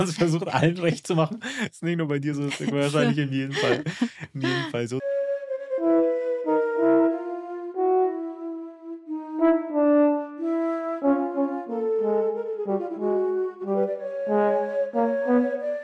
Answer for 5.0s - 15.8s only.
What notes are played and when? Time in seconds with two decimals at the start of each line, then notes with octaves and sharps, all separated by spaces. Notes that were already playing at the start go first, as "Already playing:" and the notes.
Already playing: C#5
5.48 C5
5.58 C#5
5.69 C5
5.80 E4 B4
6.45 D#4 A#4
6.79 E4
7.11 F4
7.76 E4 F#4
9.08 D#4
9.40 E4
9.72 D4
10.38 E4
11.03 C#4 F4
11.36 C#4
11.68 A#3 A4
12.01 G#3
12.34 A#4
12.45 A4
12.56 G#4
12.67 G3 F#4
12.78 F4
12.88 E4
12.99 G#3 F#4
13.57 F#4
13.64 G3 G4
13.75 B4
13.86 D5
13.97 C#5
14.29 G#3
14.94 A#3 C#5
15.27 B3
15.60 D5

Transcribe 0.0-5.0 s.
es versucht, allen recht zu machen. Das ist nicht nur bei dir so, das ist wahrscheinlich in jedem Fall, in jedem Fall so.